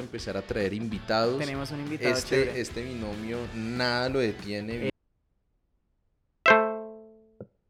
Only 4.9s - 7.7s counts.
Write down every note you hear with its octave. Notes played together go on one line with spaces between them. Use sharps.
A3 C5 E5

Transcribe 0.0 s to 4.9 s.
a empezar a traer invitados. Tenemos un invitado este, chévere. Este binomio nada lo detiene.